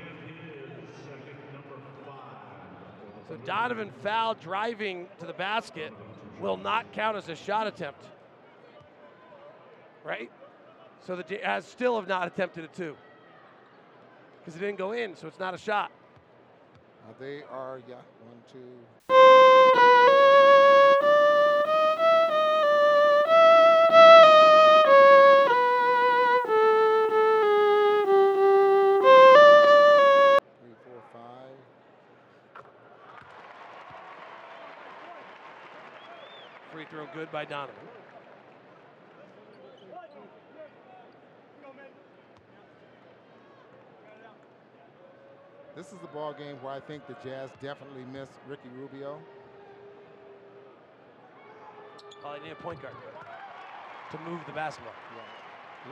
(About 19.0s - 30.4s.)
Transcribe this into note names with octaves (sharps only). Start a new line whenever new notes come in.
C5
B4
C#5
D5
D#5
E5
D#5
D5
E5
E5
D#5
C#5
B4
A4
A4
G#4
G4
G4
C5
D5
D5
C#5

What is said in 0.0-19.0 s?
So Donovan foul driving to the basket will not count as a shot attempt. Right? So the Jazz still have not attempted a two. Because it didn't go in, so it's not a shot. Uh, they are, yeah, one, two,